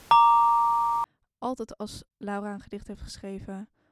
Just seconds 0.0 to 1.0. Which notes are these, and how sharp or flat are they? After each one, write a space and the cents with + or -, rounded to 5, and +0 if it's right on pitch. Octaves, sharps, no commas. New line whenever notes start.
A#5 +0 D6 +0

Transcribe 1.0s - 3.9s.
altijd als Laura een gedicht heeft geschreven,